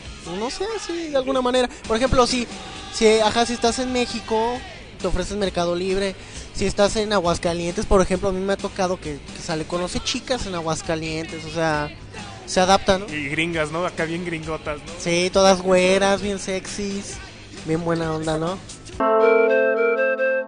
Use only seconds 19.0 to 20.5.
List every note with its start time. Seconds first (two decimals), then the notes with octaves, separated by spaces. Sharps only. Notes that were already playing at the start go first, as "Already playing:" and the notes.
Already playing: A3 C4
19.21 A#4
19.49 C5
19.76 A#4
19.97 C5
20.18 C5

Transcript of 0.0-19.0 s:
no sé, sí, de alguna manera. Por ejemplo, si, si, ajá, si estás en México, te ofreces Mercado Libre. Si estás en Aguascalientes, por ejemplo, a mí me ha tocado que sale, conoce chicas en Aguascalientes, o sea, se adapta, ¿no? Y gringas, ¿no? Acá bien gringotas, ¿no? Sí, todas güeras, bien sexys, bien buena onda, ¿no?